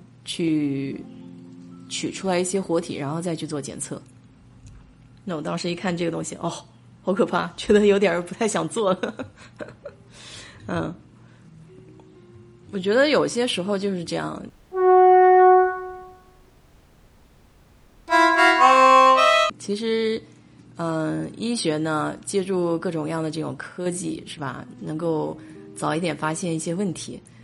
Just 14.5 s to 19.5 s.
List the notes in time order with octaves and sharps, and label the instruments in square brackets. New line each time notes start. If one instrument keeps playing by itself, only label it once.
[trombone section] F#4
[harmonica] E4 F4
E4 F#4 F5
C4 C#6
D#5 E5